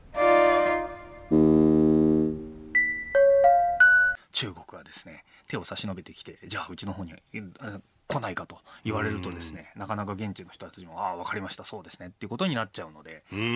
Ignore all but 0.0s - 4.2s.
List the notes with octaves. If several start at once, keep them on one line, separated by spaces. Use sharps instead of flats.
D#4 F4 D5
D#2
B6
C#5
F5
F#6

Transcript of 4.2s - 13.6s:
中国がですね、手を差し伸べてきて、じゃあうちの方に来ないかと言われるとですね、なかなか現地の人たちも、ああ、わかりました、そうですねっていうことになっちゃうので、そ